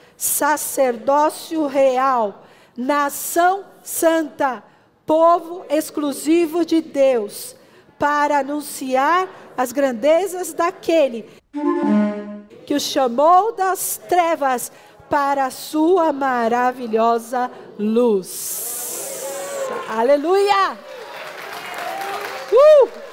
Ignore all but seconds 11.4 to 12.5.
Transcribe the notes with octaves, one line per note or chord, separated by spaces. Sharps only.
D4
F4
D4
G#3